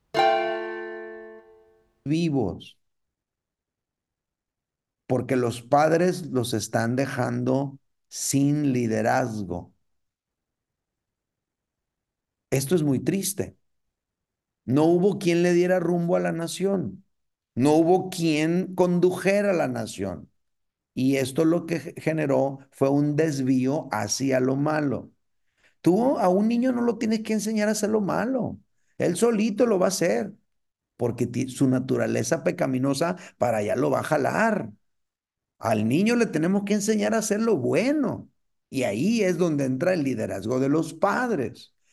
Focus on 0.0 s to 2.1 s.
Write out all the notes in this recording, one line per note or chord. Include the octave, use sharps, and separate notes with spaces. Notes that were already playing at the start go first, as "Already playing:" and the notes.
A3 F4 G5